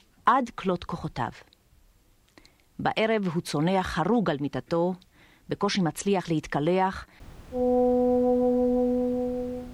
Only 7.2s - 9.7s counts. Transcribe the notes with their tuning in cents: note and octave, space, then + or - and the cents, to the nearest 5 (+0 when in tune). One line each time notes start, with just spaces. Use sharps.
B3 +10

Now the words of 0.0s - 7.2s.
עד כלות כוחותיו. בערב הוא צונח הרוג על מיטתו, בקושי מצליח להתקלח